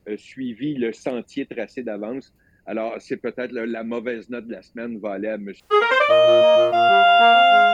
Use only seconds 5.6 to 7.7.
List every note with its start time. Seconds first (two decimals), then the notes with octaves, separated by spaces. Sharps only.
5.71 G#4
5.81 A#4
5.91 C5
6.00 D5
6.09 A#2 D#5
6.26 A#2
6.41 A#3
6.57 A#2
6.72 A#2 F5
6.88 G3
7.04 G3
7.20 A#3
7.35 C4
7.51 G#3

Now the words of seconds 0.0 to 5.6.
suivi le sentier tracé d'avance. Alors, c'est peut-être la, mauvaise note de la semaine va aller à M.